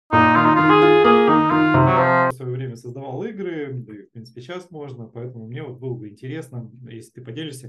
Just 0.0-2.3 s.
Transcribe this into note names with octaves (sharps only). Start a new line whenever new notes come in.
A#2 D#4
D#3 F4
D#4
D#3 F4
G#4
F4
A#3 G#4
D#3 D#4
D#3 F4
C3
F#3
F3 C4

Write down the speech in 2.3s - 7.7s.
в свое время создавал игры, да и, в принципе, сейчас можно, поэтому мне вот было бы интересно, если ты поделишься,